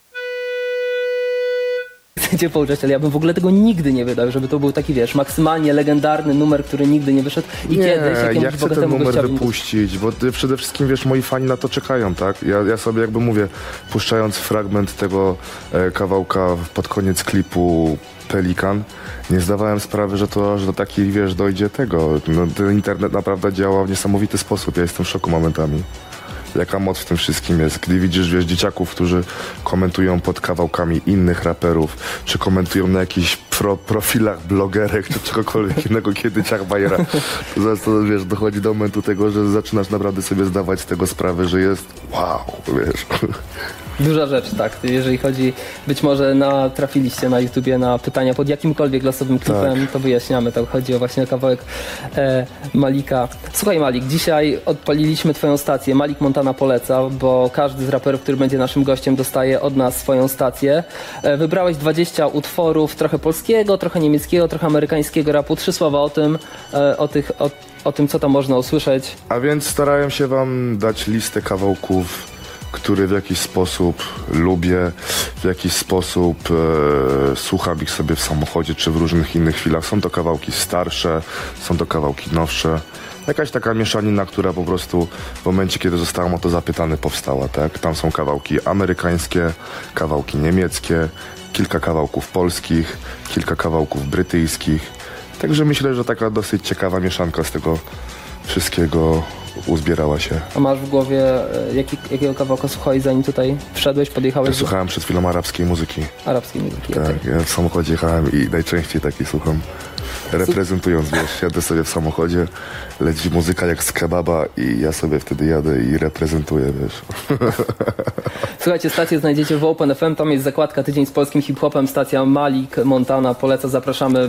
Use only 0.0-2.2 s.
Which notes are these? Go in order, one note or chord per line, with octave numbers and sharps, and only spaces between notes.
B4